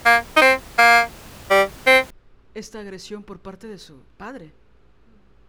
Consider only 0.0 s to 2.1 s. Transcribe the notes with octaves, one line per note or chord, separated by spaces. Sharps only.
A#3
D#4
C4
A#3
G3
C4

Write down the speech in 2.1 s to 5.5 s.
esta agresión por parte de su padre.